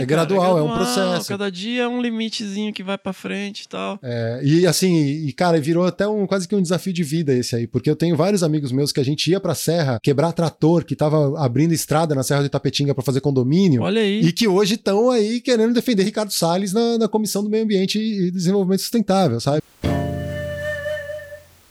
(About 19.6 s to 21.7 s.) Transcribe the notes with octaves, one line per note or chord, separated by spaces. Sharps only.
F2 A2 C#3 D5